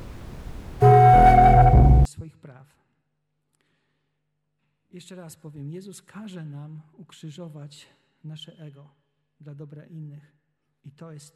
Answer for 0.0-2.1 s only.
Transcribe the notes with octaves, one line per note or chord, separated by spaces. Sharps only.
B2 G#4 F#5
E1 B4 F5
E1 B1 A#2 C#3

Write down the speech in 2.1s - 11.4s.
swoich praw. Jeszcze raz powiem, Jezus każe nam ukrzyżować nasze ego dla dobra innych. I to jest